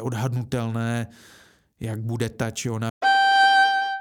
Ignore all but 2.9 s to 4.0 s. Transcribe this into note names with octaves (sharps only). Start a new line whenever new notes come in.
G5